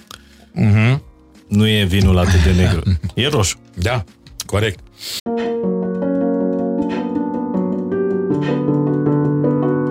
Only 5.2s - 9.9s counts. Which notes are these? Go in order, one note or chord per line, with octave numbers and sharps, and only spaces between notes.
A#3
A#3
F#3
F#4
C#4
A#3
F#3
A#3
D4
B3
D4
B3
F#3
F#3
G4
F#3
D3
B3
D3
F#4
D3
D3
B3
F#4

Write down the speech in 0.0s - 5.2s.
Mhm. Nu e vinul atât de negru. E roșu. Da, corect.